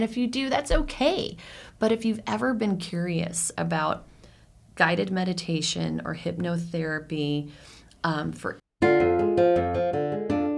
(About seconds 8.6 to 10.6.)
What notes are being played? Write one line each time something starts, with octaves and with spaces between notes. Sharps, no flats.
D3 F4
F2
G#3
F3
F2
F3
D3
G#3
F2 D4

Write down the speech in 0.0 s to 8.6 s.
if you do, that's okay. But if you've ever been curious about guided meditation or hypnotherapy um, for